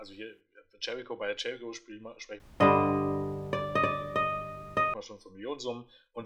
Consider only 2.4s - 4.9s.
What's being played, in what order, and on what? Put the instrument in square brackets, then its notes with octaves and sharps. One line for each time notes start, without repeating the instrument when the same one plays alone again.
[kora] G2 D3 G3 D4 D#5
D5
D#5
D5
D#5
D#5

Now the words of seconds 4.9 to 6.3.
wir schon von Millionensummen und